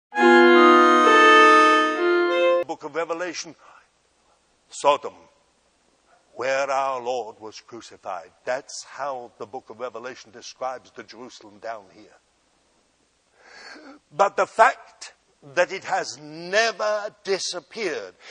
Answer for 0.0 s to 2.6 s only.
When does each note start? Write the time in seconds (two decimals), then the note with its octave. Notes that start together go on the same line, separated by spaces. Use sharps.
0.15 B3 F4 G#5
0.53 D#4
1.04 A4
1.96 F4
2.29 C5